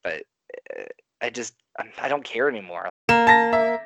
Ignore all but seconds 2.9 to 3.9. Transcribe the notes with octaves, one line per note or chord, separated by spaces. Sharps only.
A#3 E7
A5 A#6
E5